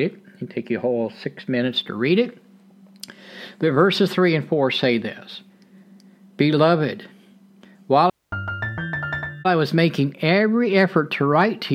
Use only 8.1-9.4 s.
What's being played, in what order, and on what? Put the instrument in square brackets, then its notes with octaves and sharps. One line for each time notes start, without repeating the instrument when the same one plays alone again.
[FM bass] G2 [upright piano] F6
[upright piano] F6
[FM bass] A2 [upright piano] A6
[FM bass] E3 [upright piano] G6
[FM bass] D3 [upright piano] A6
[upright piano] F6
A6
A6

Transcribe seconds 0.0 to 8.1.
it. It'll take you a whole six minutes to read it. But verses 3 and 4 say this Beloved, while